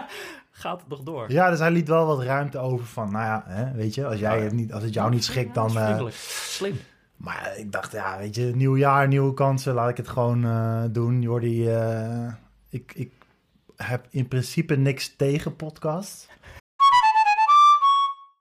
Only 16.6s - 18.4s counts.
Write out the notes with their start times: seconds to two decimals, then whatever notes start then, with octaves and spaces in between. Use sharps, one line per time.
16.80 C#6
16.92 B5
17.03 A5
17.14 A5
17.25 G#5
17.37 A5
17.48 D6
17.82 C#6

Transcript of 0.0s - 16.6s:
Gaat het nog door? Ja, dus hij liet wel wat ruimte over van, nou ja, hè, weet je, als, jij het niet, als het jou niet schikt, dan... eh, vriendelijk. Slim. maar ik dacht, ja, weet je, nieuw jaar, nieuwe kansen, laat ik het gewoon eh, doen. Jordi, eh, ik, ik heb in principe niks tegen podcast.